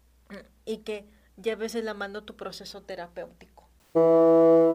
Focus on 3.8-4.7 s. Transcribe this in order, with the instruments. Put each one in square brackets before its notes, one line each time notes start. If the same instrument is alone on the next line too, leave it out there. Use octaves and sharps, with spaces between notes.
[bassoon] E3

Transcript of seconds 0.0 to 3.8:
y que lleves en la mano tu proceso terapéutico.